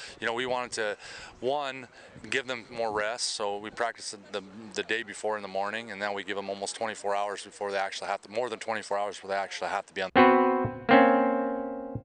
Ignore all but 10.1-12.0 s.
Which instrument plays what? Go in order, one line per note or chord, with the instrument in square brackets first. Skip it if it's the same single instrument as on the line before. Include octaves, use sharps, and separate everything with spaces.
[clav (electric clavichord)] B3 C4 F#4 B4
A#3 C4 C#4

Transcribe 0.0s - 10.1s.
you know, we wanted to, one, give them more rest. So we practice the, the day before in the morning, and then we give them almost 24 hours before they actually have to, more than 24 hours before they actually have to be on